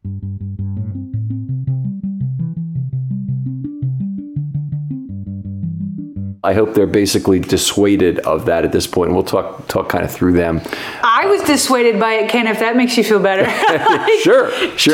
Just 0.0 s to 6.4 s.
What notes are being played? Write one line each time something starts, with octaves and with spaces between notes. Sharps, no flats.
G2
G2
G2
G2
A2
C4
A2
C4
C3
C3
G3
G3
C3
E3
E3
C3
C3
G3
C3
C4
D4
C3
G3
D4
D3
D3
D3
C4
G2
G2
G2
E3
G3
D4
G2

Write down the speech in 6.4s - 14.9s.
I hope they're basically dissuaded of that at this point. And we'll talk talk kind of through them. I was dissuaded by it, Ken. If that makes you feel better. like, sure, sure.